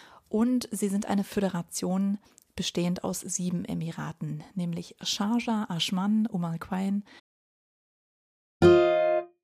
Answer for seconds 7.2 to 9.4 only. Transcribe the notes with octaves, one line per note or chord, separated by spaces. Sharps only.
F4 C5 D#5